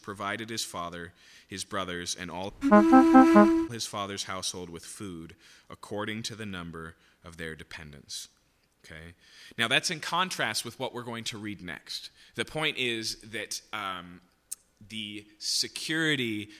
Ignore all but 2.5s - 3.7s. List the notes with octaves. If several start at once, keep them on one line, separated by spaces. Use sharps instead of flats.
C#4
G#3 E4
C4
C4
G#3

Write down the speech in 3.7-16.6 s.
his father's household with food according to the number of their dependents. Okay? Now, that's in contrast with what we're going to read next. The point is that um, the security